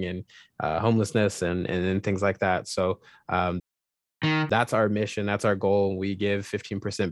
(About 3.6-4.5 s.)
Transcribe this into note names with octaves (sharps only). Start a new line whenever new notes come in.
D#3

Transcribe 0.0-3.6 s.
and uh, homelessness and, and and things like that. So um,